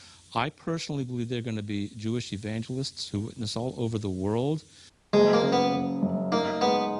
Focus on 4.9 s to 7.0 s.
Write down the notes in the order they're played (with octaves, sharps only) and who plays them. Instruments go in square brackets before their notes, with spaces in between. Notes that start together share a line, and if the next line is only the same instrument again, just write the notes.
[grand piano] F#1 [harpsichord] G#3
[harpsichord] A#3
[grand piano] C#3
[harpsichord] B3
[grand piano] F#1
F#2
[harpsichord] A#3 [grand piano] D#4
[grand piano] G#3 [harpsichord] B3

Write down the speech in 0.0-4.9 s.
I personally believe they're going to be Jewish evangelists who witness all over the world.